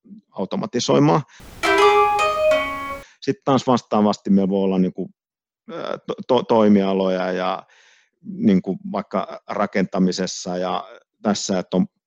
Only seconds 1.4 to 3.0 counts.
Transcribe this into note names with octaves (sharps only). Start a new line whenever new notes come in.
E4 F4 G4
G#4 D6
D#5
C#4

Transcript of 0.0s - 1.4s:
automatisoimaan.